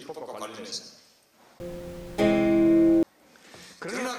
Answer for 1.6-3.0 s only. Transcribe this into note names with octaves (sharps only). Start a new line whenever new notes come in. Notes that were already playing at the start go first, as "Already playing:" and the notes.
Already playing: F3 C4
C3 E3 G#3 C4 E4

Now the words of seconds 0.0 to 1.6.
율법과 관련해서.